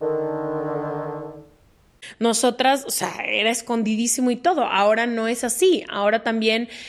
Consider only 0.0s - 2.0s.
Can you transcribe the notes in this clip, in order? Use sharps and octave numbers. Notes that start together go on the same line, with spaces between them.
D3 D#3